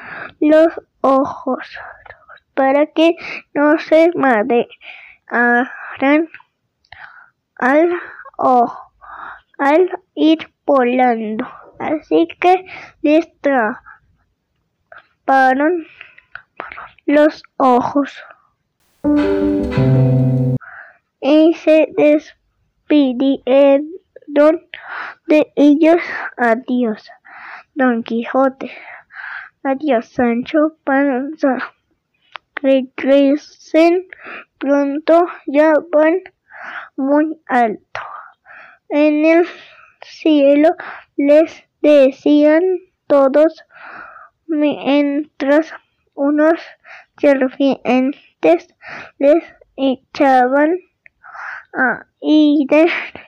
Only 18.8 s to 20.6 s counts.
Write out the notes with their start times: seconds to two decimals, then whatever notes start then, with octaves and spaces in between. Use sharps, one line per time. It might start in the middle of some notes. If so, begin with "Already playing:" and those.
19.04 D4
19.23 G4
19.41 D4
19.59 B3
19.77 C3
19.95 B3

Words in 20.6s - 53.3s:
y se despidieron de ellos. Adiós, Don Quijote. Adiós, Sancho Panza. Regresen pronto, ya van muy alto. En el cielo les decían todos mientras unos serpientes les echaban aire